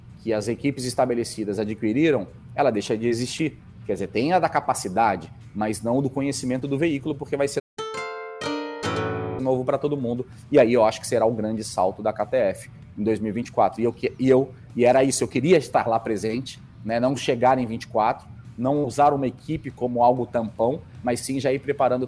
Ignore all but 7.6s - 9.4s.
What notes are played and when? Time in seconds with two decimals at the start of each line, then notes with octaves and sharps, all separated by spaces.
7.78 A4
7.94 C5 F5
8.41 D4 A#4 D#5
8.83 F#2 A2 E3 A4 B4 A#5
8.96 A2